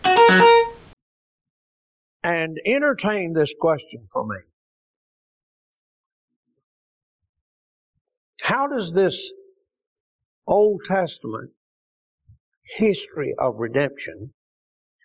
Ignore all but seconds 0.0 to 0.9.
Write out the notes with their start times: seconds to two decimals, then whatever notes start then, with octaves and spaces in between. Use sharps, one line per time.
0.05 F#4
0.17 A#4
0.29 F#3
0.40 A#4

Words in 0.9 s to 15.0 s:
And entertain this question for me. How does this Old Testament history of redemption